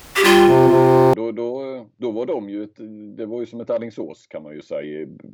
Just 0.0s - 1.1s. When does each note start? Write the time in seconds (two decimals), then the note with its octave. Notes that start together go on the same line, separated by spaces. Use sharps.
0.16 G4
0.24 G3 F4
0.47 C3
0.70 C3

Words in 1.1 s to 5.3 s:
Då, då, då var de ju, ett, det var ju som ett Alingsås kan man ju säga.